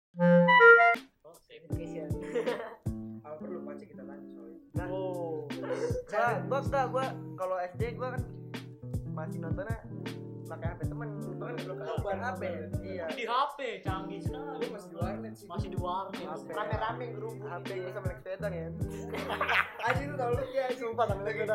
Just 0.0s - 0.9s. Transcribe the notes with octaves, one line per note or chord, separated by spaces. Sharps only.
F3
B5
A#4
F5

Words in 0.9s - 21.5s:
oh education. Apa perlu pancing kita lanjut soalnya. oh. gua gua enggak gua kalau SD gua kan masih nontonnya pakai HP temen. Kan belum Oh, pakai bareng HP bareng. iya. Di HP canggih sekali. Gua masih di warnet sih. masih di warnet. Rame-rame gerubuk HP gitu ya. sama naik sepeda ya. Anjing tuh tau lu ya sumpah sama naik Lagi sepeda.